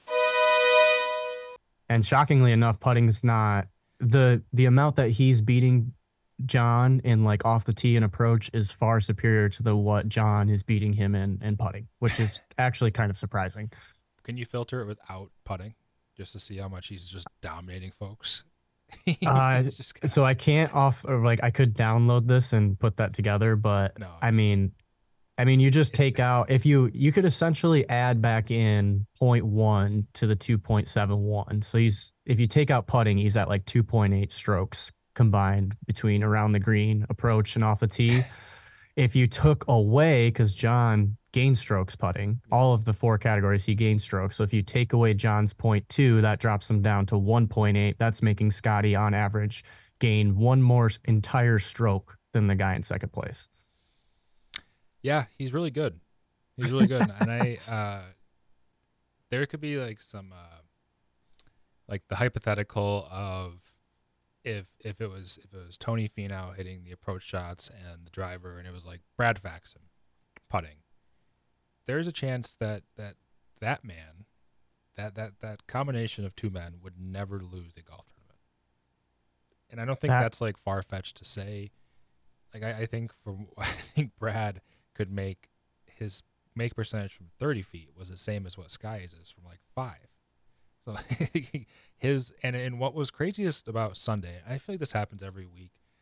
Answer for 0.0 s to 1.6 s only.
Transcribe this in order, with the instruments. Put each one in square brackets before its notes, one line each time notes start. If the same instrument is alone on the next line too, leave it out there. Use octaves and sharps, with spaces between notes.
[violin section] B4 D#5